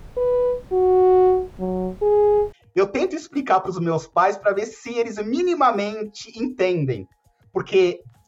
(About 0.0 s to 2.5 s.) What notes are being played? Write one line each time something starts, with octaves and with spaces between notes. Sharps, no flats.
B4
F#4
F#3
G#4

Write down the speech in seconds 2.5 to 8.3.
eu tento explicar para os meus pais para ver se eles minimamente entendem. Porque